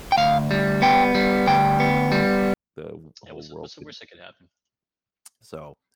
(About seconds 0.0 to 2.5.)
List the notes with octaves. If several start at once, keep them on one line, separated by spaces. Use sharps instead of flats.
G5
D2 F5
G3
B3 G5
G3
D2 G5
B3
G3